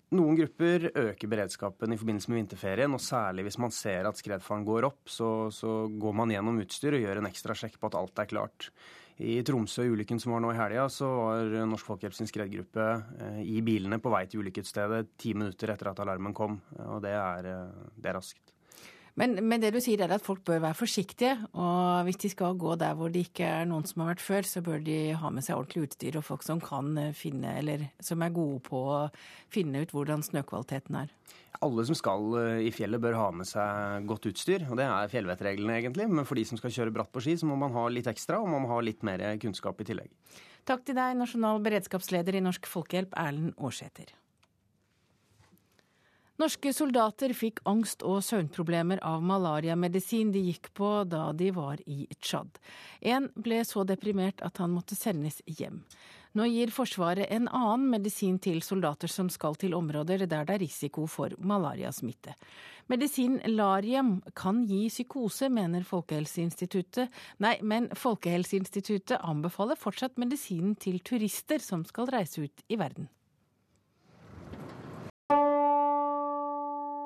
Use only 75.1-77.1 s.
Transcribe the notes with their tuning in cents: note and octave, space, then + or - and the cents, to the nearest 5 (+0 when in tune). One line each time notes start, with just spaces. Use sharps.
D4 -25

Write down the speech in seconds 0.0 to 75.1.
Noen grupper øker beredskapen i forbindelse med vinterferien, og særlig hvis man ser at skredfaren går opp, så, så går man gjennom utstyr og gjør en ekstra sjekk på at alt er klart. I Tromsø, i ulykken som var nå i helga, så var Norsk Folkehjelp sin skredgruppe eh, i bilene på vei til ulykkesstedet ti minutter etter at alarmen kom. Og det er, eh, det er raskt. Men, men, det du sier er at folk bør være forsiktige, og hvis de skal gå der hvor det ikke er noen som har vært før, så bør de ha med seg ordentlig utstyr og folk som kan eh, finne, eller som er gode på å finne ut hvordan snøkvaliteten er. Alle som skal eh, i fjellet bør ha med seg godt utstyr, og det er fjellvettreglene egentlig. Men for de som skal kjøre bratt på ski, så må man ha litt ekstra, og man må ha litt mer kunnskap i tillegg. Takk til deg, nasjonal beredskapsleder i Norsk Folkehjelp, Erlend Aarsæter. Norske soldater fikk angst og søvnproblemer av malariamedisin de gikk på da de var i Tsjad. En ble så deprimert at han måtte sendes hjem. Nå gir Forsvaret en annen medisin til soldater som skal til områder der det er risiko for malariasmitte. Medisin Lariam kan gi psykose, mener Folkehelseinstituttet. Nei, men Folkehelseinstituttet anbefaler fortsatt medisinen til turister som skal reise ut i verden.